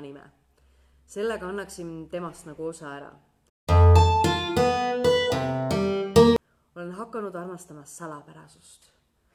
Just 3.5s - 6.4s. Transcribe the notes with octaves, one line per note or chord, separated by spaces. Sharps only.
F2
A5
F4
B3
B4
C3
G3
A#3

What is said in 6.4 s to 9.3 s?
olen hakanud armastama salapärasust.